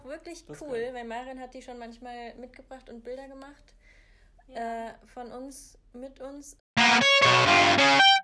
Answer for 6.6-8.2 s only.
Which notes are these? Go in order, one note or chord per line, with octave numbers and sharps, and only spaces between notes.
A#3 B3
C#5
B2 C#5
G2 F4
C#4 G#4
G5